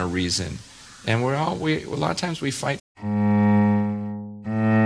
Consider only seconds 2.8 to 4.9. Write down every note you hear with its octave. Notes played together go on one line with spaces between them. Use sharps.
G#2
A2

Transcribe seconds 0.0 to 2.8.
to reason. And we're all, we, a lot of times we fight